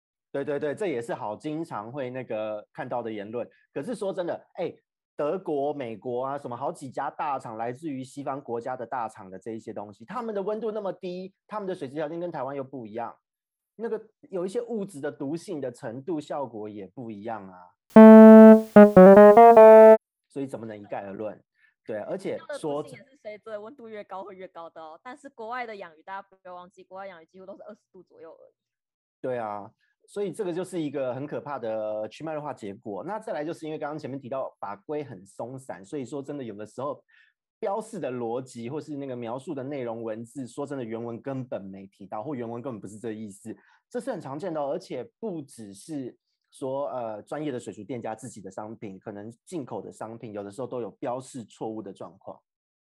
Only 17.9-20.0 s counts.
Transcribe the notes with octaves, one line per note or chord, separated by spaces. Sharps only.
A3
G#3
F#3
G3
G#3
A#3
A3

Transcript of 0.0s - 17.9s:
对对对，这也是好经常会那个看到的言论。可是说真的，哎、欸。德国、美国啊，什么好几家大厂，来自于西方国家的大厂的这一些东西，他们的温度那么低，他们的水质条件跟台湾又不一样，那个有一些物质的毒性的程度、效果也不一样啊，